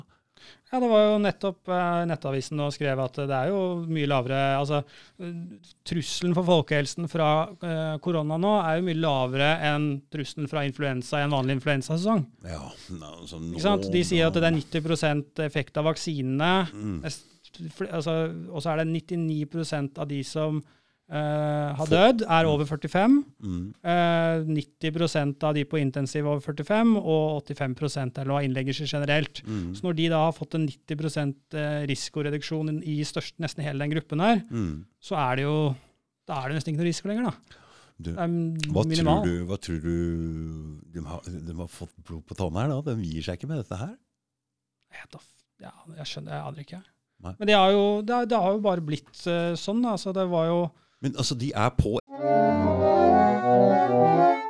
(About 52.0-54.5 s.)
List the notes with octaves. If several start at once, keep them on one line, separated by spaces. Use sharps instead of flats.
C#4
C#3 D4
A3
F#2
C3 D#4
G3 D#4
F2 F4
G#3 F#4
B2
B2
G3
C#4 F#4
B2 G4
E3 G4
C#4 F4
A4